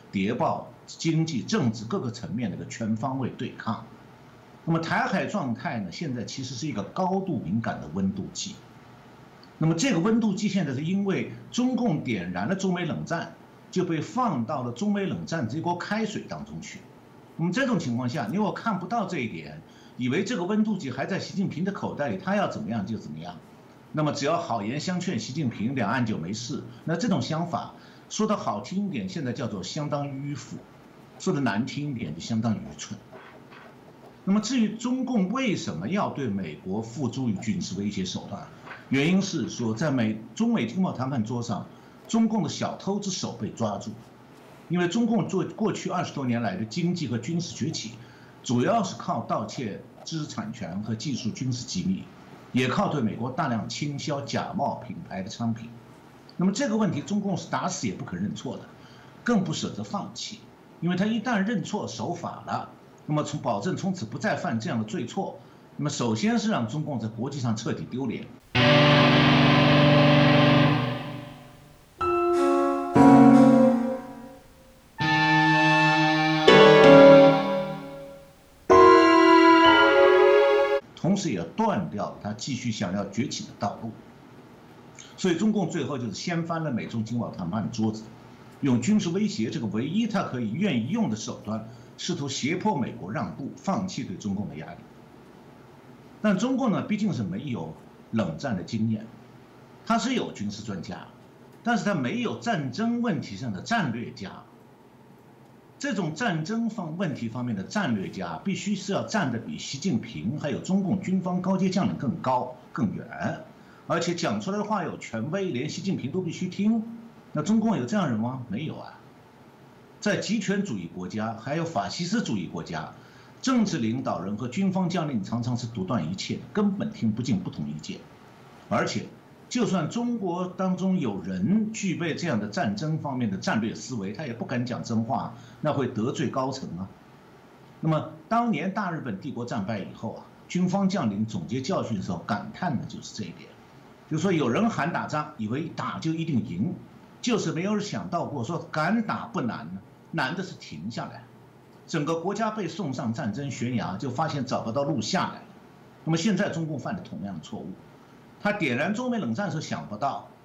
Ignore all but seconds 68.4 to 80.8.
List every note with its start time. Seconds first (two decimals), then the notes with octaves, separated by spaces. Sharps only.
68.56 B2 D3
72.01 F4 E6
72.34 C#4
72.95 C#3 A#3 C4 F#5
73.33 C5
75.01 D#3 A5
76.48 G3 A4 B4 C#5
76.84 C#4 F5
78.70 E4 F#4 A#4 E5 C6 F6
79.64 G#4 C#5 A#5 F6 F#7